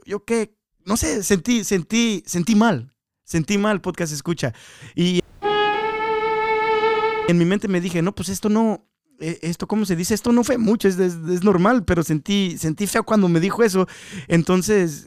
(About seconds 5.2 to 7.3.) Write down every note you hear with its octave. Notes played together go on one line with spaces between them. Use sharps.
G#4
A4